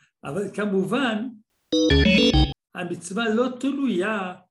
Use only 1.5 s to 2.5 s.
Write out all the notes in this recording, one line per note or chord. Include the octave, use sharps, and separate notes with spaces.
D#4 B4
D2 D3 C#4 G#4
F#3 G#3 A3 C#5
A#3 C#4 A4 B4
B1 C#3 D#4 G5